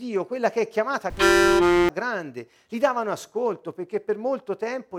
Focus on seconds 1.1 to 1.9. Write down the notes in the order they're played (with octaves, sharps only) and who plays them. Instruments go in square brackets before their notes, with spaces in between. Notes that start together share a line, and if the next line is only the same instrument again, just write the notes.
[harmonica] G3 [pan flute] F4
[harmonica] F3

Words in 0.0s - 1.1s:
Dio, quella che è chiamata